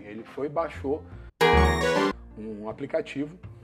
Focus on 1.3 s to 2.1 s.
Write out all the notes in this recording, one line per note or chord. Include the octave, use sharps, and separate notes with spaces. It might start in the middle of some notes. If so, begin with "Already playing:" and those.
E2 G#4 A#4
D2 F#3 C#6
A#6
B4 C#5
G3 D4 C6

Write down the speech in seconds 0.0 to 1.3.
Ele foi baixou